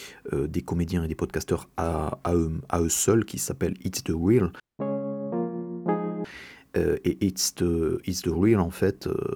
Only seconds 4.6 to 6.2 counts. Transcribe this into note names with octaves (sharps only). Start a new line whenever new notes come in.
C#3 G#3 C#4 G#4 C#5
F3 A#3 F4
F3 G#3 D#4 G#4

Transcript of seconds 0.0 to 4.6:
des comédiens et des podcasteurs à, à, eux, seuls, qui s'appelle It's the